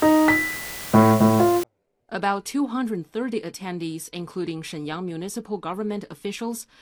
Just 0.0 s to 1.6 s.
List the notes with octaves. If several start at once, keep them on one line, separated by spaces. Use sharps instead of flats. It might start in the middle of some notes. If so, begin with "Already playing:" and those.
D#4
B6
A2
A2
F4